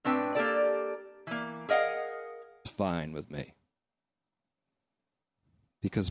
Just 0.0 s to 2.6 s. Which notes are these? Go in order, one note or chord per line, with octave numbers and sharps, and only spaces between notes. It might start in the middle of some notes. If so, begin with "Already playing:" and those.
A2 C4 D4 B4 G5
A#3 G4 A4 D5
E3 A#3
G#4 A#4 D#5 F5 F#5